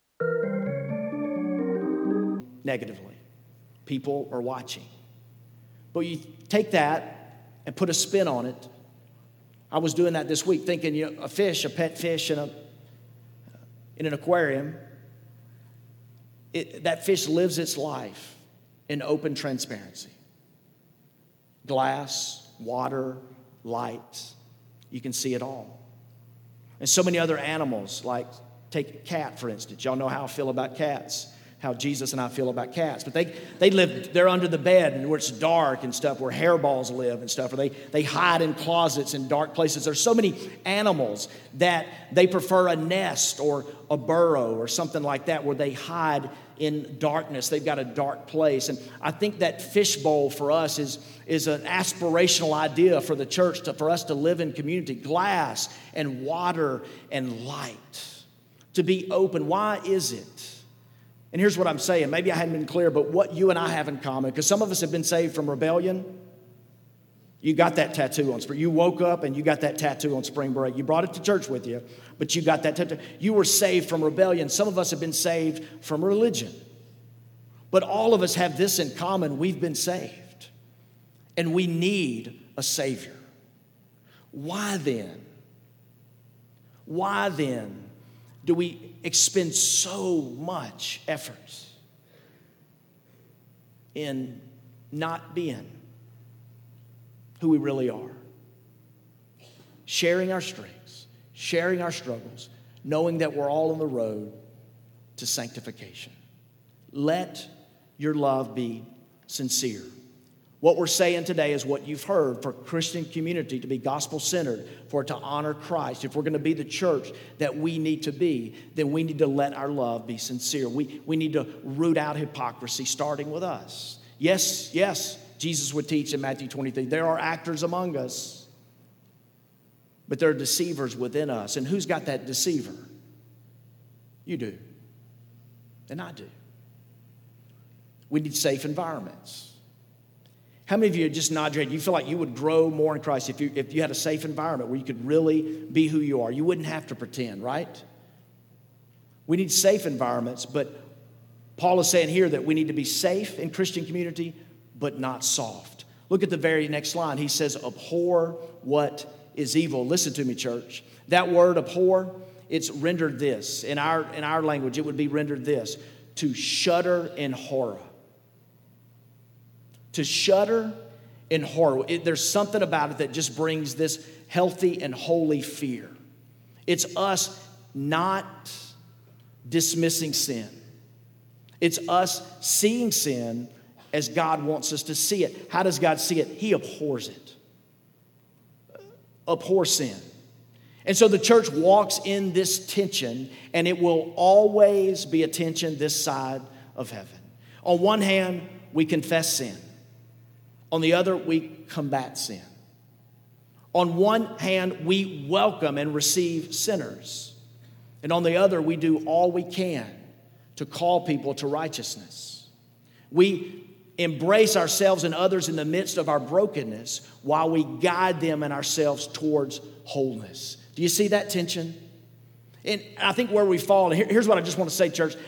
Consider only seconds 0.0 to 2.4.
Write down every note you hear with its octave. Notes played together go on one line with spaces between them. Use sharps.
E3 A#4
G3 C5
C5
C#3 C#5
A3 D5
D4
C#5
F#3
C4 A#4
G4
D#4
G4
G3
G#4